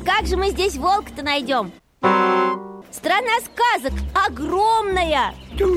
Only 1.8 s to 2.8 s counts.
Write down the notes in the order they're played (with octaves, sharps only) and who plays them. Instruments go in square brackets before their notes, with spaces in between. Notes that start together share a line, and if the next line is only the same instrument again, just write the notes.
[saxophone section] F#3 C4 [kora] G3 F#4 A#4 [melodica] C6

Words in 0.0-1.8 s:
как же мы здесь волка-то найдем?